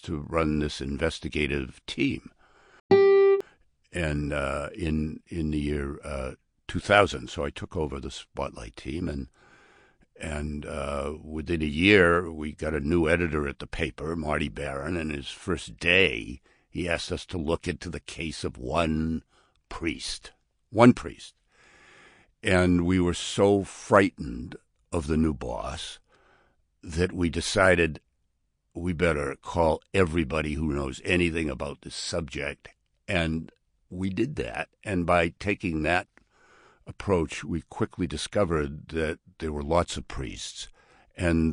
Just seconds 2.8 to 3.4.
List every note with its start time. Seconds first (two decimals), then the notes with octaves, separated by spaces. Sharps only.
2.91 G4